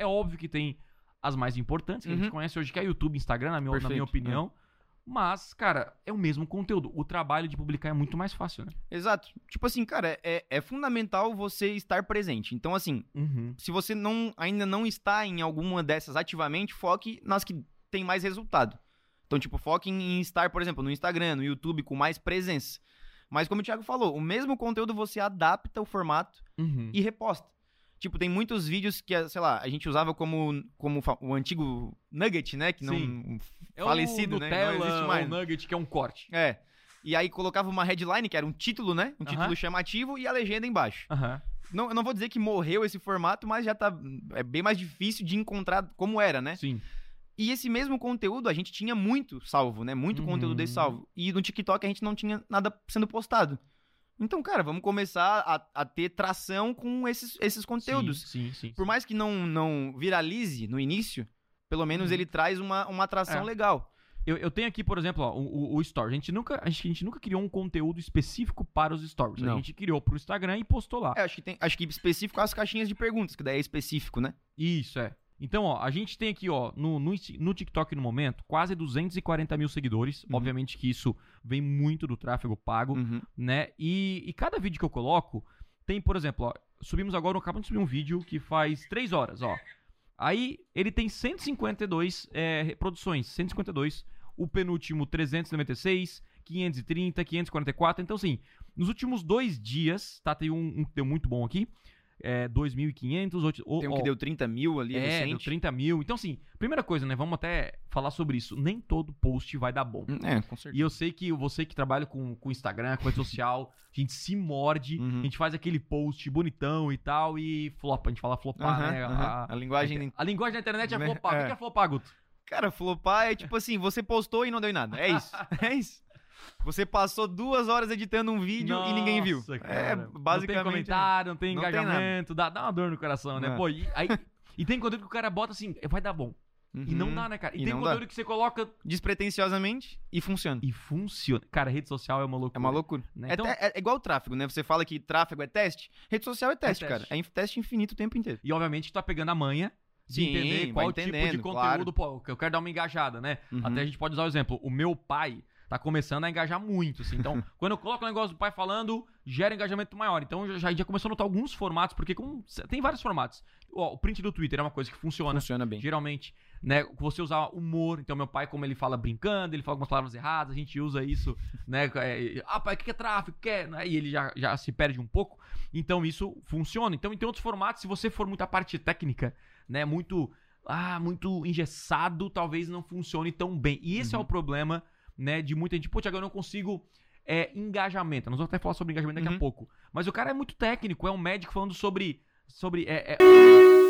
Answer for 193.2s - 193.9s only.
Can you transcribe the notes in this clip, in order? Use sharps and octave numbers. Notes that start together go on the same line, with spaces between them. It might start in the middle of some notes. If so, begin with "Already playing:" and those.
Already playing: D#4 F#4
G#3 B3